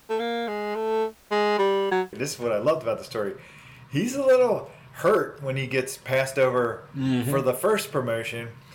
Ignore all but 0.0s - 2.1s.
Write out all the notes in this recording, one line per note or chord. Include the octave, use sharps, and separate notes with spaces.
A3
A#3
G#3
A3
G#3
G3
F#3